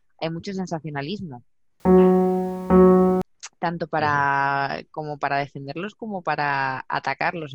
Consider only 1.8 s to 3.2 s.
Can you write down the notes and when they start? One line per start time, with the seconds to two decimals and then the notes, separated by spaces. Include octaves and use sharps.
1.85 F#3
2.70 F#3